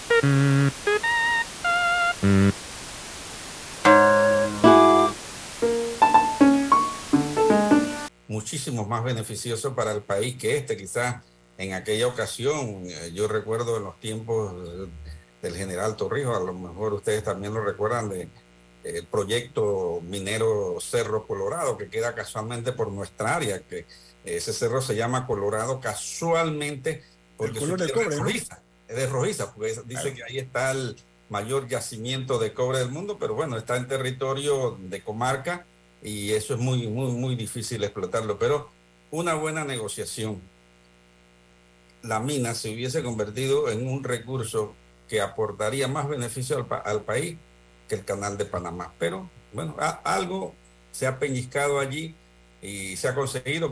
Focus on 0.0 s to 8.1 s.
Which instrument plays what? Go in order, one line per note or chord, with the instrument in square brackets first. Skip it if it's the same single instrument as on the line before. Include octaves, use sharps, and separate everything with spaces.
[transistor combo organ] A#4
C#3
G#4
A#5
F5
G2
[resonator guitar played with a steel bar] G#2 [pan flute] C#5
[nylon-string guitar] E4 F#4 G#4 [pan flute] D6
[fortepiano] A#3
A5
A5
C#4
C#6
D3
A4
G#3
D4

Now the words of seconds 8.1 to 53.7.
muchísimo más beneficiosos para el país que este. Quizás en aquella ocasión, eh, yo recuerdo en los tiempos del general Torrijos, a lo mejor ustedes también lo recuerdan de el proyecto minero Cerro Colorado, que queda casualmente por nuestra área, que ese cerro se llama Colorado casualmente porque el color de cobre, es rojiza, es de rojiza, porque dice claro. que ahí está el mayor yacimiento de cobre del mundo, pero bueno, está en territorio de comarca y eso es muy, muy, muy difícil explotarlo. Pero una buena negociación, la mina se hubiese convertido en un recurso que aportaría más beneficio al, país que el canal de Panamá. Pero bueno, algo se ha peñiscado allí y se ha conseguido.